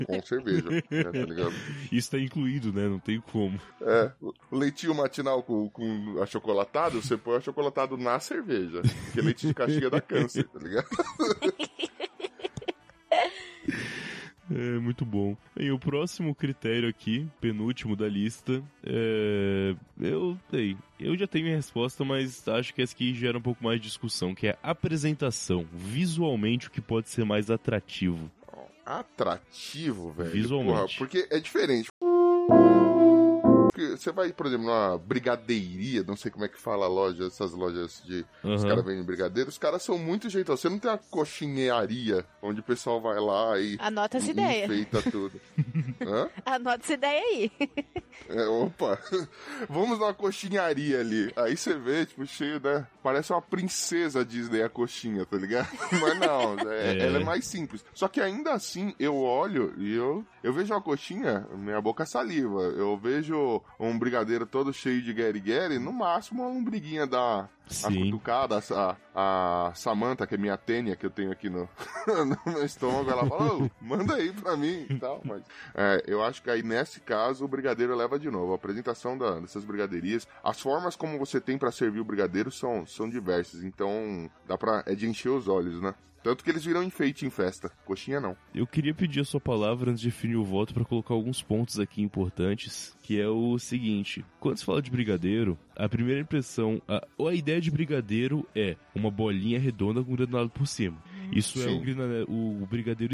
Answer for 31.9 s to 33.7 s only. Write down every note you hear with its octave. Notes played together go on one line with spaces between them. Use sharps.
F4
A#2 G3 C4 E4 F4
E4
A#2 G3 C4 E4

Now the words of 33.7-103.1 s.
Porque você vai, por exemplo, numa brigadeiria, não sei como é que fala a loja, essas lojas de. Os Aham. caras vendem brigadeiro, os caras são muito jeitosos. Você não tem uma coxinharia onde o pessoal vai lá e. Anota essa ideia. Enfeita tudo. Hã? Anota essa ideia aí. É, opa, vamos numa coxinharia ali. Aí você vê, tipo, cheio, né? Parece uma princesa Disney a coxinha, tá ligado? Mas não, é- É. ela é mais simples. Só que ainda assim, eu olho e eu, eu vejo uma coxinha, minha boca saliva. Eu vejo um brigadeiro todo cheio de gueri-gueri, no máximo uma lombriguinha da, a Sim. cutucada, a, a Samantha, que é minha tênia que eu tenho aqui no, no meu estômago, ela fala, "Ô, manda aí pra mim e tal. Mas é, eu acho que aí nesse caso o brigadeiro leva de novo. A apresentação da- dessas brigaderias, as formas como você tem pra servir o brigadeiro são, são diversas, então dá pra. é de encher os olhos, né? Tanto que eles viram enfeite em festa. Coxinha não. Eu queria pedir a sua palavra antes de definir o voto para colocar alguns pontos aqui importantes, que é o seguinte: quando se fala de brigadeiro, a primeira impressão, a, ou a ideia de brigadeiro é uma bolinha redonda com granulado por cima. Isso é Sim. o, grina- o brigadeiro